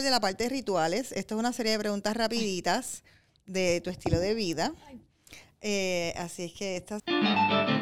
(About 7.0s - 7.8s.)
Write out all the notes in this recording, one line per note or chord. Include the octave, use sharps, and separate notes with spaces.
D4 F4
G#3 A3 G#4 F#5
G2 A5
G#2 D3 G3 A4 D5 E5
A#2 D3 A3 C4